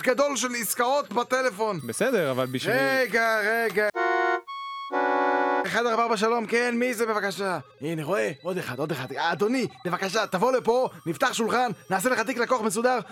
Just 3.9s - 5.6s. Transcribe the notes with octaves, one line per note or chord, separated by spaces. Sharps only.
F4 F#4 A#4 F#5
C#6
C#4 D4 F#4 B4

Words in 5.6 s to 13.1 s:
144 שלום, כן, מי זה בבקשה? הנה, רואה? עוד אחד, עוד אחד. אדוני, בבקשה, תבוא לפה, נפתח שולחן, נעשה לך תיק לקוח מסודר,